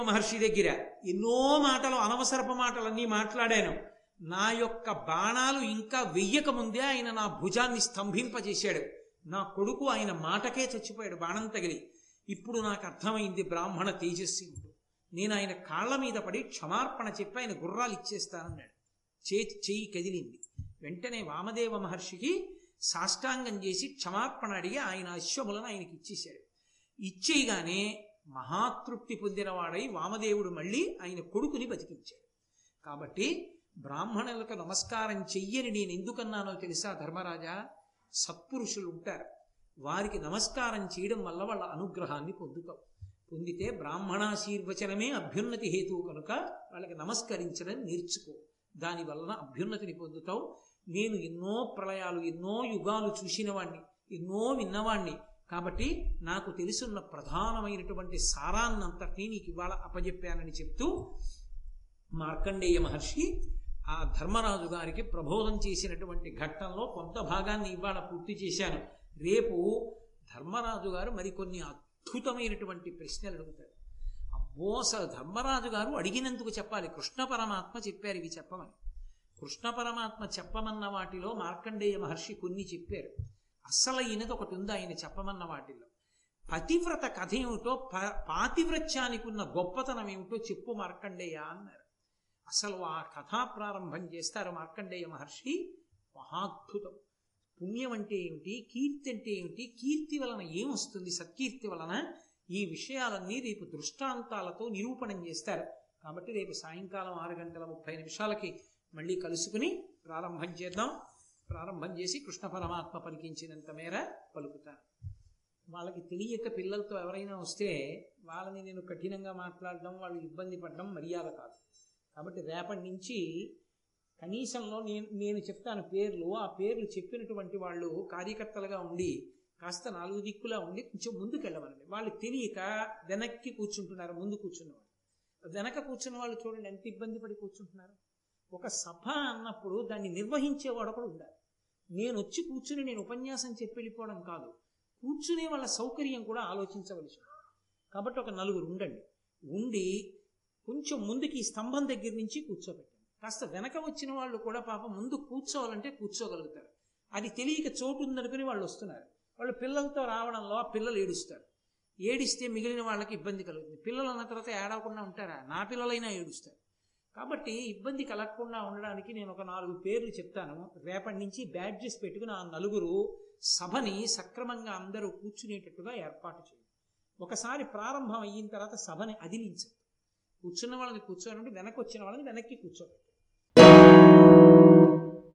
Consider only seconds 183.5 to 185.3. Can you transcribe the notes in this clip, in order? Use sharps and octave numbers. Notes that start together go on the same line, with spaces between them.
E3 F#3 D#4 B4